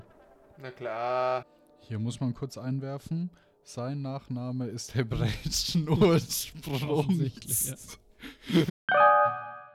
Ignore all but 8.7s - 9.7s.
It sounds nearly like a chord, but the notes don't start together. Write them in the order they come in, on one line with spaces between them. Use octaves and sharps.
G6 F#5 D5 D#6 G#5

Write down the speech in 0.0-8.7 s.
Na klar. Hier muss man kurz einwerfen, sein Nachname ist hebräischen Ursprungs. Offensichtlich, ja.